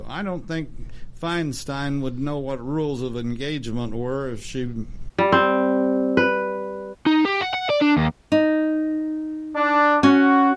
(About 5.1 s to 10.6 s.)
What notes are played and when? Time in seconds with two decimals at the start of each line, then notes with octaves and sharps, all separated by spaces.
5.18 G3
5.32 C4
6.17 B4
7.06 D#4
7.25 G4
7.42 F#5
7.54 F#5
7.70 D5
7.82 D4
7.97 D#2
8.32 D#4
9.56 D4
10.03 C#4 F#4